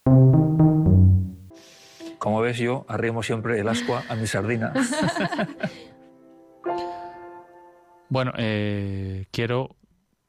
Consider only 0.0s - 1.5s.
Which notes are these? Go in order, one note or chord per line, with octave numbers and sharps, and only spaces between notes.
C3
D#3
D#3
F#2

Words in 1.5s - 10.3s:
Como ves, yo arrimo siempre el ascua a mi sardina. bueno, eh, quiero